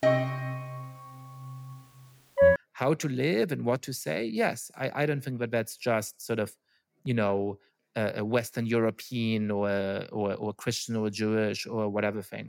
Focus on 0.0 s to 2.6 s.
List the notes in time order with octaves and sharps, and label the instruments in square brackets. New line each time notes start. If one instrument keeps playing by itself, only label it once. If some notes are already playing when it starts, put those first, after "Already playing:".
[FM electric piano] C3 C#6 [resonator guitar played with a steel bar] C4 D#5
[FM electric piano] F2 B5 [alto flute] C#5